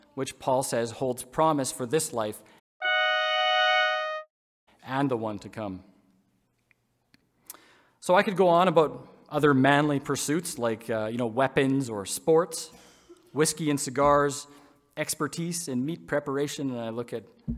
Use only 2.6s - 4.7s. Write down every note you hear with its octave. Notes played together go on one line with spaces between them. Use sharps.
D#5 F#5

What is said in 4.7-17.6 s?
and the one to come. So I could go on about other manly pursuits like uh, you know weapons or sports, whiskey and cigars, expertise in meat preparation, and I look at